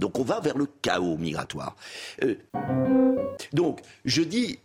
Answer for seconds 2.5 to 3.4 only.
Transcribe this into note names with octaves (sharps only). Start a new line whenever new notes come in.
C#3 A#3 F#5
C3
C4 B4
C#5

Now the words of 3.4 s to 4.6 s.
donc je dis,